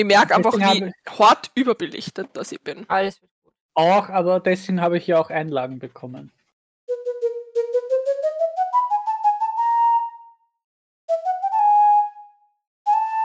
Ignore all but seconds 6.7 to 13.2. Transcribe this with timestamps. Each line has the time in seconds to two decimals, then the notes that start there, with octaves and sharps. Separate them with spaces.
6.89 B4
7.06 B4
7.22 A#4
7.55 A#4
7.73 B4
7.90 C5
8.06 C#5
8.23 D#5
8.39 E5
8.57 F#5
8.73 B5
8.90 G#5
9.07 A5
9.24 G#5
9.41 A5
9.57 A#5
11.09 E5
11.25 F#5
11.43 G5
11.52 A5
11.59 G#5
12.87 G#5
12.93 A5